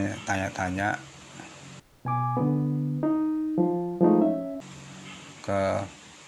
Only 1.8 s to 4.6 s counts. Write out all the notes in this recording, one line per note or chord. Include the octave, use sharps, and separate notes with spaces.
B2 G#5 D6
D3 B3
D#4
F3
F3 G#3 A3 D#4
C#4 E5